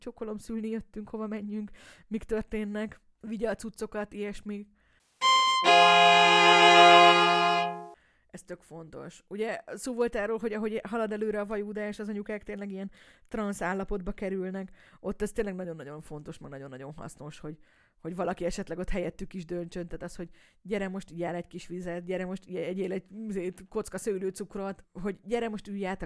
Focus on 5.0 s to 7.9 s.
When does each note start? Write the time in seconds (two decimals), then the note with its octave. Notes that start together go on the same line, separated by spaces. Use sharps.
5.22 C6
5.65 F3 F4 G#4